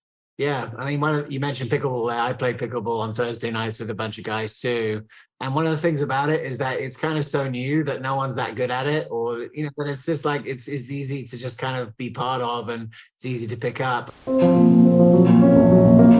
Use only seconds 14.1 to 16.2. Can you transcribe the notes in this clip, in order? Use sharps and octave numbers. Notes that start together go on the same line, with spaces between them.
C4
F3
A#2
A#2
C4
F3
F#3
A#2
C#4
A#1
F#3
A#2
A#3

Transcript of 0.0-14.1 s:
Yeah, I mean, one of, you mentioned pickleball there. I play pickleball on Thursday nights with a bunch of guys too. And one of the things about it is that it's kind of so new that no one's that good at it, or you know, that it's just like it's it's easy to just kind of be part of, and it's easy to pick up.